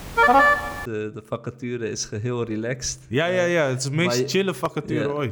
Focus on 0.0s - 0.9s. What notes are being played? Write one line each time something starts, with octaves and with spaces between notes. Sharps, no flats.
A#4
D5
B3
C#4
D5